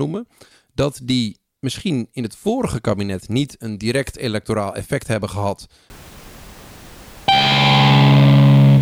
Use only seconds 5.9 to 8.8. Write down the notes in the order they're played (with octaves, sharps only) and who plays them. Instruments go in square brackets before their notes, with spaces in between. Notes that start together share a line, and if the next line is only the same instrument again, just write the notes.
[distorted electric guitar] C#2 G5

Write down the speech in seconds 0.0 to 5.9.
noemen. Dat die misschien in het vorige kabinet niet een direct electoraal effect hebben gehad